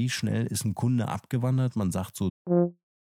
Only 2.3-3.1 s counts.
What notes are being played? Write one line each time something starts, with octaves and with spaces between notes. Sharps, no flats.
F3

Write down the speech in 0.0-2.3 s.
wie schnell ist ein Kunde abgewandert? Man sagt so